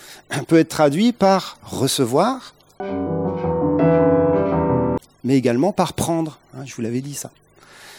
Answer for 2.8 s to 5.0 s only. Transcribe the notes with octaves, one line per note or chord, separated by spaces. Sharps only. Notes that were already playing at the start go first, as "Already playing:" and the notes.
Already playing: G3 F#5
F#2
E3
F#3
E2
D3
E3 E5
F#2
C#3
G3
E2
B2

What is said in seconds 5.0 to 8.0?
mais également par prendre. Hein, je vous l'avais dit ça.